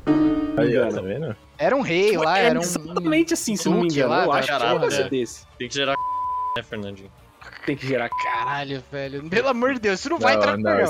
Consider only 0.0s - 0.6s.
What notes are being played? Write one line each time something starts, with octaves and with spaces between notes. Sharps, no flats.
D3 D#4